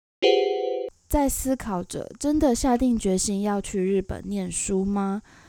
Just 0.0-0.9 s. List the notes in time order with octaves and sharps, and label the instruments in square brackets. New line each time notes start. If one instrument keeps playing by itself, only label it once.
[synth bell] F4 G4 G#4 B4 C5 F#5